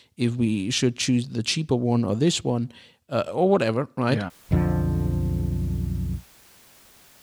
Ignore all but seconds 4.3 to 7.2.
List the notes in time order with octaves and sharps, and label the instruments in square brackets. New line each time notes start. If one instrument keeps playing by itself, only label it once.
[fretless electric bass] B1 F2 D3 F3